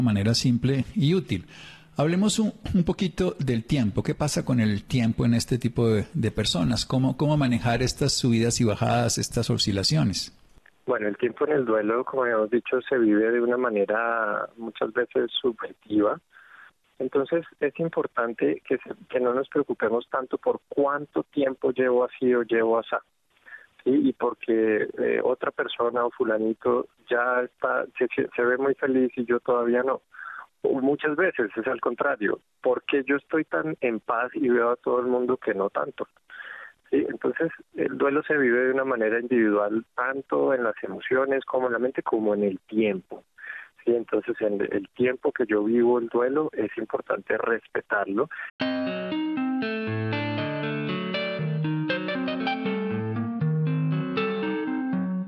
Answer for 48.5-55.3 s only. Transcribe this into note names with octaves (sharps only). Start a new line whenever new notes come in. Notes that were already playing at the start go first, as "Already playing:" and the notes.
C4 D#5
F#3
D#4
C4
A3
A2
D4
D3 D#5
A3
F#3
A3 D5
D#3
D#4
F#3 C5
D5
C4
D#5
A3
G5
G3 A4
A2
A#3
D#3
C4
F#3
G3 A4
D#4
C4
F#3